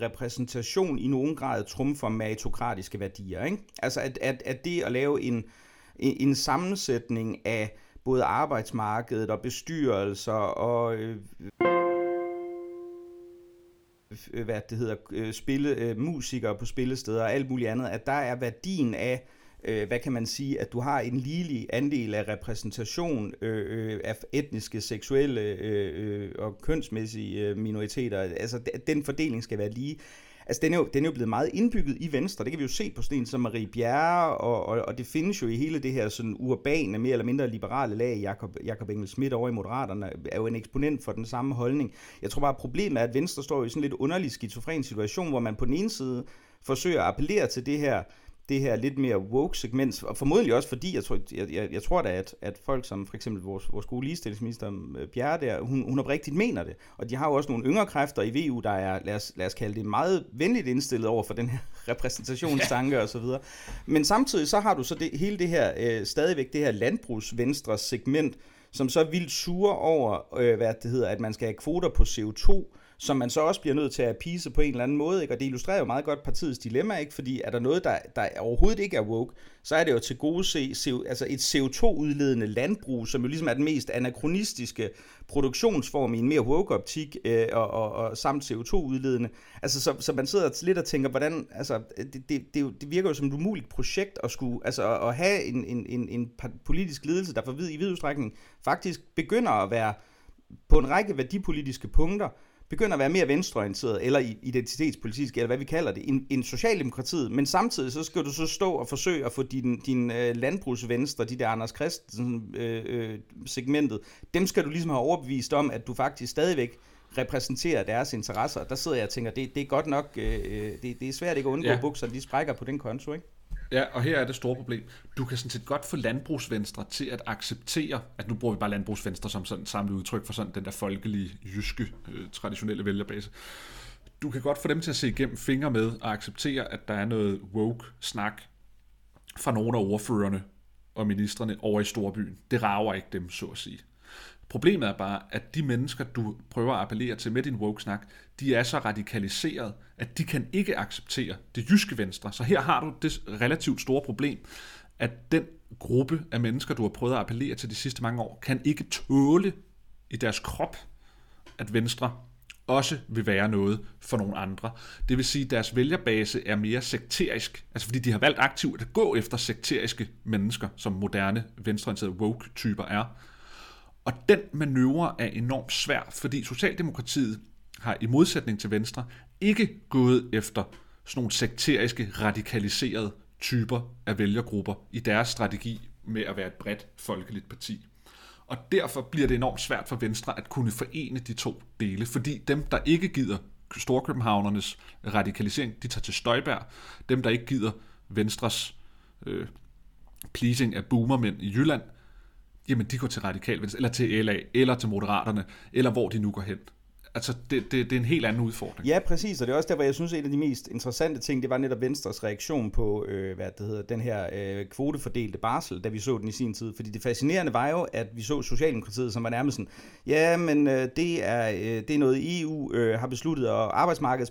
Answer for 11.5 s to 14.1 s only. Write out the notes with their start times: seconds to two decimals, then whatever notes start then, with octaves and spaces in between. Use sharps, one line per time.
11.61 F4 C5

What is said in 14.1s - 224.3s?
hvad det hedder, øh, spille, øh, musikere på spillesteder og alt muligt andet, at der er værdien af øh, hvad kan man sige, at du har en ligelig andel af repræsentation øh, øh af etniske, seksuelle øh, øh og kønsmæssige øh, minoriteter. Altså, den fordeling skal være lige. Altså, den er, jo, den er jo blevet meget indbygget i Venstre. Det kan vi jo se på sten som Marie Bjerre, og, og, og det findes jo i hele det her sådan urbane, mere eller mindre liberale lag. Jakob, Jakob Engel Schmidt over i Moderaterne er jo en eksponent for den samme holdning. Jeg tror bare, at problemet er, at Venstre står i sådan en lidt underlig skizofren situation, hvor man på den ene side forsøger at appellere til det her det her lidt mere woke segment, og formodentlig også fordi, jeg tror, jeg, jeg, jeg tror da, at, at folk som for eksempel vores, vores gode ligestillingsminister øh, Bjerre der, hun, hun oprigtigt mener det, og de har jo også nogle yngre kræfter i VU, der er, lad os, lad os kalde det, meget venligt indstillet over for den her repræsentationstanke ja. og så videre. Men samtidig så har du så det, hele det her, øh, stadigvæk det her landbrugsvenstre segment, som så vildt sure over, øh, hvad det hedder, at man skal have kvoter på CO2, som man så også bliver nødt til at pise på en eller anden måde. Ikke? Og det illustrerer jo meget godt partiets dilemma, ikke? fordi er der noget, der, der overhovedet ikke er woke, så er det jo til gode se, altså et CO2-udledende landbrug, som jo ligesom er den mest anachronistiske produktionsform i en mere woke-optik, øh, og, og, og samt CO2-udledende. Altså, så, så man sidder lidt og tænker, hvordan, altså, det, det, det, det virker jo som et umuligt projekt at skulle, altså at have en, en, en, en politisk ledelse, der for vid, i vid udstrækning faktisk begynder at være på en række værdipolitiske punkter, begynder at være mere venstreorienteret, eller identitetspolitisk, eller hvad vi kalder det, end, end Socialdemokratiet. Men samtidig så skal du så stå og forsøge at få din, din øh, landbrugsvenstre, de der Anders Christensen øh, øh, segmentet, dem skal du ligesom have overbevist om, at du faktisk stadigvæk repræsenterer deres interesser. Der sidder jeg og tænker, det, det er godt nok, øh det, det er svært ikke at undgå ja. bukserne, de sprækker på den konto, ikke? Ja, og her er det store problem. Du kan sådan set godt få landbrugsvenstre til at acceptere, at nu bruger vi bare landbrugsvenstre som sådan samlet udtryk for sådan den der folkelige, jyske, øh, traditionelle vælgerbase. Du kan godt få dem til at se igennem fingre med og acceptere, at der er noget woke-snak fra nogle af ordførerne og ministerne over i storbyen. Det rager ikke dem, så at sige. Problemet er bare, at de mennesker, du prøver at appellere til med din woke-snak, de er så radikaliseret, at de kan ikke acceptere det jyske venstre. Så her har du det relativt store problem, at den gruppe af mennesker, du har prøvet at appellere til de sidste mange år, kan ikke tåle i deres krop, at Venstre også vil være noget for nogle andre. Det vil sige, at deres vælgerbase er mere sekterisk, altså fordi de har valgt aktivt at gå efter sekteriske mennesker, som moderne venstreorienterede woke-typer er. Og den manøvre er enormt svær, fordi Socialdemokratiet har i modsætning til Venstre ikke gået efter sådan nogle sekteriske, radikaliserede typer af vælgergrupper i deres strategi med at være et bredt folkeligt parti. Og derfor bliver det enormt svært for Venstre at kunne forene de to dele, fordi dem, der ikke gider Storkøbenhavnernes radikalisering, de tager til Støjberg. Dem, der ikke gider Venstres øh, pleasing af boomermænd i Jylland, jamen de går til Radikal Venstre, eller til LA, eller til Moderaterne, eller hvor de nu går hen altså, det, det, det er en helt anden udfordring. Ja, præcis, og det er også der, hvor jeg synes, at en af de mest interessante ting, det var netop Venstres reaktion på, øh, hvad det hedder, den her øh, kvotefordelte barsel, da vi så den i sin tid. Fordi det fascinerende var jo, at vi så Socialdemokratiet, som var nærmest sådan, ja, men øh, det, er, øh, det er noget, EU øh, har besluttet, og arbejdsmarkedets